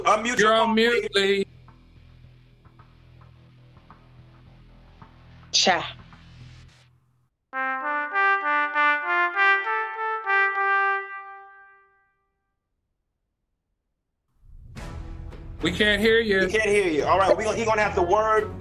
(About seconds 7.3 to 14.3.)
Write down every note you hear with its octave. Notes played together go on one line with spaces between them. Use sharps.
C4
D4
G4
D4
D4
F4
G4
A4
A4
G4
G4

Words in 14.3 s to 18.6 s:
We can't hear you. We can't hear you. All right, we he gonna have to word.